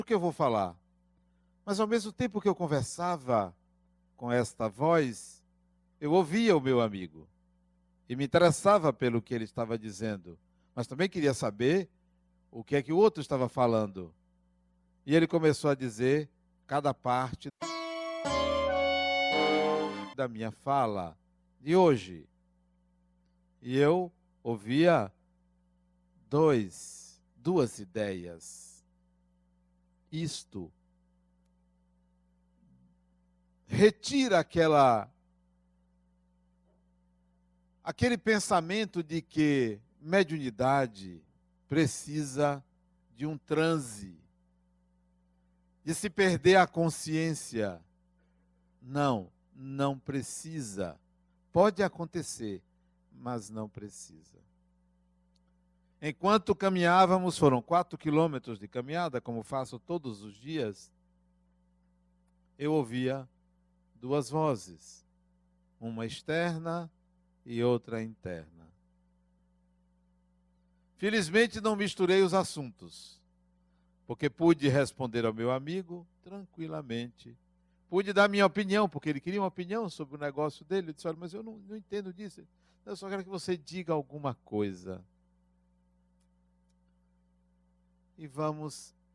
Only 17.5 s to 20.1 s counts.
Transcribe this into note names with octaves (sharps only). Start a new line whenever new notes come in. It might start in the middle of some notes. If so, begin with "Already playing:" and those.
E4 C#6
D#2 C#4 D5 C6
C#5 F#5
G2 D#3 A5 C6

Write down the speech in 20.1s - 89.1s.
da minha fala de hoje. E eu ouvia dois, duas ideias. Isto retira aquela aquele pensamento de que mediunidade precisa de um transe de se perder a consciência. Não, não precisa. Pode acontecer, mas não precisa. Enquanto caminhávamos, foram quatro quilômetros de caminhada, como faço todos os dias, eu ouvia duas vozes, uma externa e outra interna. Felizmente não misturei os assuntos porque pude responder ao meu amigo tranquilamente. Pude dar minha opinião, porque ele queria uma opinião sobre o negócio dele. Eu disse: Olha, mas eu não, não entendo disso. Eu só quero que você diga alguma coisa. E vamos